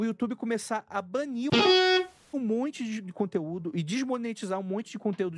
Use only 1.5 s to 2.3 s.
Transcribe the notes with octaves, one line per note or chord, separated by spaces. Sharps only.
A#3
G#4
F#4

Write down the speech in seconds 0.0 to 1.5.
YouTube começar a banir